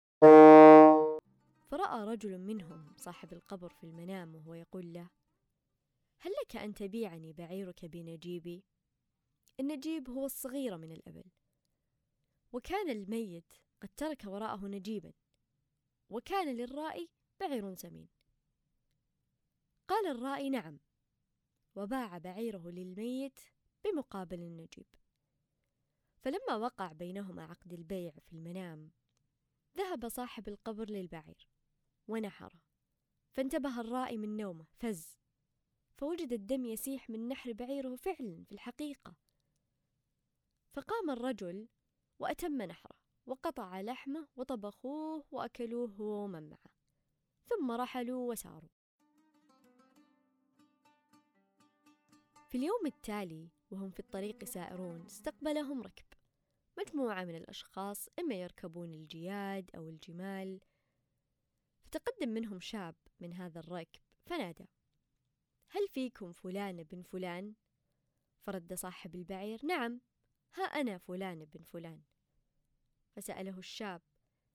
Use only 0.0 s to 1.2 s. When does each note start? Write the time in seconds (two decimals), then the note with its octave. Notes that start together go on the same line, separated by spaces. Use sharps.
0.23 D#3